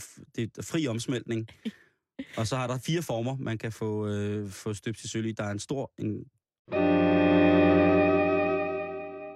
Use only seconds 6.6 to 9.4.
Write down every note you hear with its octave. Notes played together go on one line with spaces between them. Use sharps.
F#2 F3 D4 G4 D#5